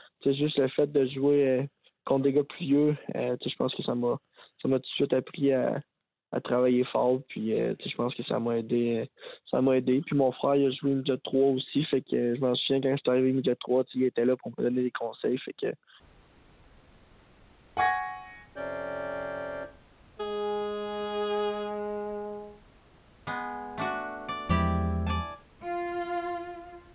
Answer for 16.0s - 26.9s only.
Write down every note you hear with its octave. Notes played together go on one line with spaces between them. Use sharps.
F#5 G#5 C#6 G#6 A#6
F2 C3 C#4 D5 G6
G#3 G#4
G#3 B3
A3 D4 F#4
D5
E2 F3 G#3 E4 G4 D5
D5 G#5 A5
F4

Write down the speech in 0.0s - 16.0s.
juste le fait de jouer euh, contre des gars plus vieux, euh, je pense que ça m'a, ça m'a tout de suite appris à, à travailler fort. Puis euh, je pense que ça m'a aidé euh, ça m'a aidé. Puis mon frère il a joué midget 3 aussi. Fait que euh, je m'en souviens quand j'étais arrivé midget 3 tu sais, il était là pour me donner des conseils. Fait que